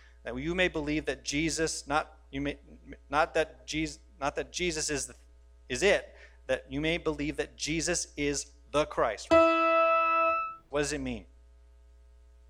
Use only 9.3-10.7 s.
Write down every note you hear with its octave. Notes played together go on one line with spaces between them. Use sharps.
E4 E6